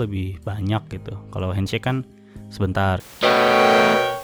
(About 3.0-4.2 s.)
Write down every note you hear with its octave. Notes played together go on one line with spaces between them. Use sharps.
B2 A3 B3 A#4 B4 C#5 G5